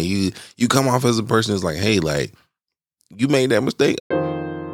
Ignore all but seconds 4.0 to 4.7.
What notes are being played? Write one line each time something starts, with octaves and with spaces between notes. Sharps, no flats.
F2 D#3 C5